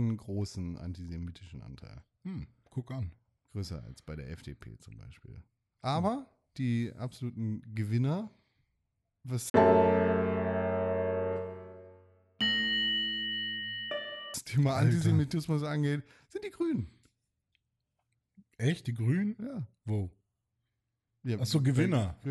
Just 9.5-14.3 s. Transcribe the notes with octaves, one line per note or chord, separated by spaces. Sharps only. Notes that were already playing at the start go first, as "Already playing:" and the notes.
F#2 A3 G4 E5 A5
A2 A#6 F#7
D5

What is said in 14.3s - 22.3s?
das Thema Alter. Antisemitismus angeht, sind die Grünen. Echt? Die Grünen? Ja. Wo? Ja Ach so, Gewinner.